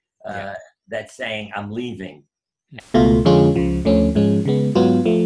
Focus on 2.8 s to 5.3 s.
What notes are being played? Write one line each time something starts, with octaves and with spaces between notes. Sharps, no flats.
C#2 B2 A3 F4
F2 D3 G#3 C#4 F4
C#2 C#3 F3
D2 D3 F3 A3 C#4
G#2 F3 G#3 C#4
C#3 G#3 B3
G#2 F#3 B3 F4
F3 A3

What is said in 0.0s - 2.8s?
uh, Yeah. that's saying, I'm leaving. Mhm.